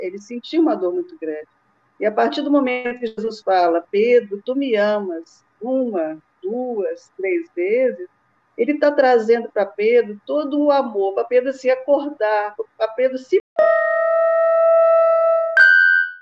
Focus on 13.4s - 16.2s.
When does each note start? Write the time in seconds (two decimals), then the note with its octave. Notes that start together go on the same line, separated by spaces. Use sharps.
13.59 D#5 E5
15.57 F#6 G6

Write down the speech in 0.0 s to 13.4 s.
Ele sentia uma dor muito grande. E a partir do momento que Jesus fala, Pedro, tu me amas, uma, duas, três vezes, ele está trazendo para Pedro todo o amor, para Pedro se acordar, para Pedro se